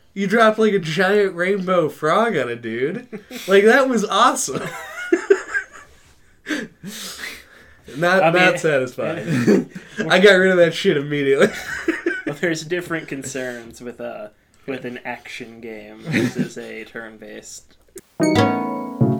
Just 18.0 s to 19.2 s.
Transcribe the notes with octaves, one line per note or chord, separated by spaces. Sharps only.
E3 F#3 G3 D#4 C#7
A3 B3 C#4 A#4
A2 C#3 F#3 A3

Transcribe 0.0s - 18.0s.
you dropped like a giant rainbow frog on a dude. Like that was awesome. not I mean- not satisfying. I got rid of that shit immediately. Well, there's different concerns with a with an action game versus a turn based